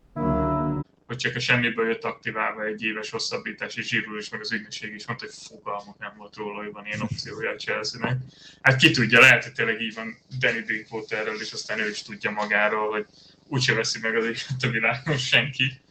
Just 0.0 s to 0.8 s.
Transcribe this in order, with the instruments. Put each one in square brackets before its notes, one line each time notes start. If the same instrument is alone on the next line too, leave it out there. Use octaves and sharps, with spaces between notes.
[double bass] C#2 F#3 [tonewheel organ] D3 [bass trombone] A#3 [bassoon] E4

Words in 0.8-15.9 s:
hogy csak a semmiből jött aktiválva egy éves hosszabbítás, és Zsirul is, meg az ügynökség is mondta, hogy fogalmak nem volt róla, hogy van ilyen opciója a Chelsea-nek. Hát ki tudja, lehet, hogy tényleg így van Danny Drinkwaterről, és aztán ő is tudja magáról, hogy úgyse veszi meg az élet a világon senki.